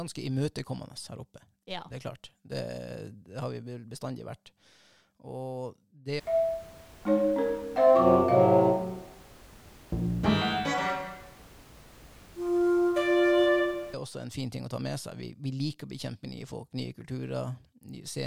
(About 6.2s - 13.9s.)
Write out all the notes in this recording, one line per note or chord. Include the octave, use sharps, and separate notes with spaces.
E5
G#3 D#4 C#5
C#4 A#4
C4 C5 E5 F#5
F#2 C3 F4 C#6 D6
A2 C3 F#3 D#5 F5
A#1
G2 D#3 E3 G#3 A3
F#5
C#4 B4
F#3 G3
F4
F4 D5